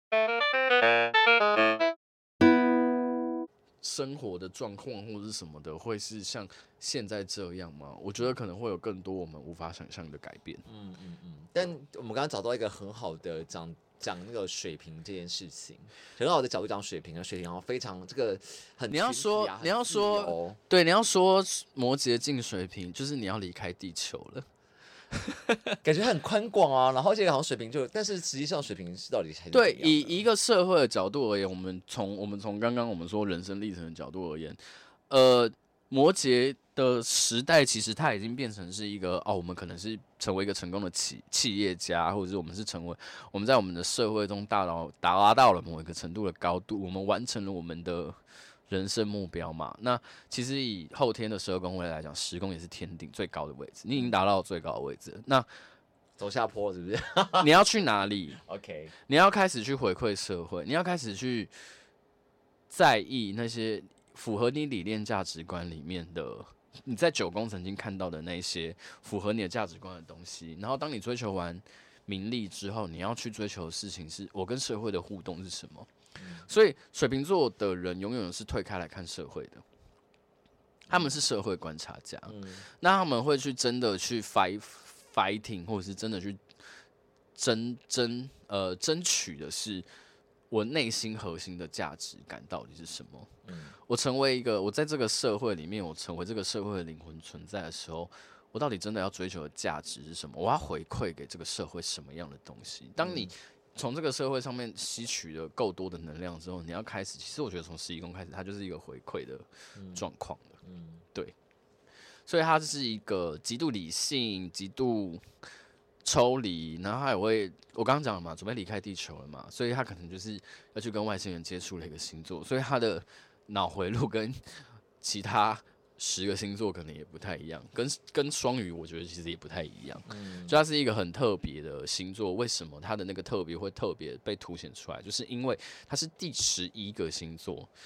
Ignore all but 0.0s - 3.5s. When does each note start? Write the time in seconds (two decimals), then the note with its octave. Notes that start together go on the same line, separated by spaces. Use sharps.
0.12 A3
0.28 A#3
0.41 D5
0.53 C4
0.70 B3
0.82 A#2
1.14 A4
1.26 A#3
1.40 G#3
1.56 A2
1.80 E4
2.41 B3 E4